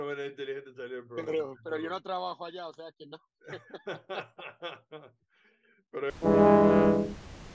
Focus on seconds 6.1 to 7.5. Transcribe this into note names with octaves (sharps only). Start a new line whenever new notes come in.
G2 E3 G#3